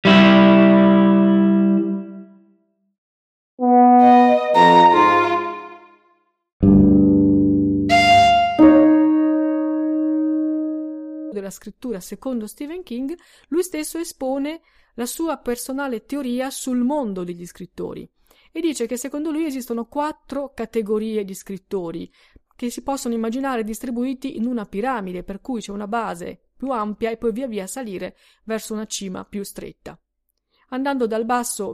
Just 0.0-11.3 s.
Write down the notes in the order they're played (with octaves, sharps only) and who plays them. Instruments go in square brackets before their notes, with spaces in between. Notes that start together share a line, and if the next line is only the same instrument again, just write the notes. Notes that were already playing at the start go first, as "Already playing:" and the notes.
[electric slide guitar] G3 E4
[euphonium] B3
[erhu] D#5
[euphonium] F2 [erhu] A#5
[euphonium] G#2 [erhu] F4
[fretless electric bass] D2 G2
[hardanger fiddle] F5
[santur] D#4 C#5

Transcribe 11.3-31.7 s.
della scrittura secondo Stephen King, lui stesso espone la sua personale teoria sul mondo degli scrittori e dice che secondo lui esistono quattro categorie di scrittori che si possono immaginare distribuiti in una piramide per cui c'è una base più ampia e poi via via salire verso una cima più stretta. Andando dal basso